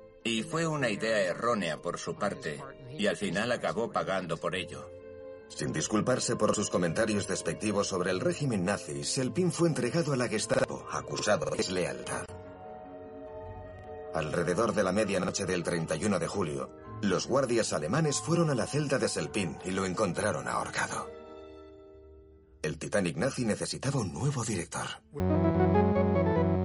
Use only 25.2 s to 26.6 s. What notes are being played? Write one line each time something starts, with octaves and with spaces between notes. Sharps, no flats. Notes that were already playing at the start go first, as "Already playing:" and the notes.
Already playing: F#2
D#4
E3
E4
F#2
F#4
G#3 G#4
F#2 C#5
E3 C#5
A4
F#2 B4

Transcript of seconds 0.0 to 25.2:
y fue una idea errónea por su parte, y al final acabó pagando por ello. Sin disculparse por sus comentarios despectivos sobre el régimen nazi, Selpin fue entregado a la Gestapo, acusado de deslealtad. Alrededor de la medianoche del 31 de julio, los guardias alemanes fueron a la celda de Selpin y lo encontraron ahorcado. El Titanic nazi necesitaba un nuevo director.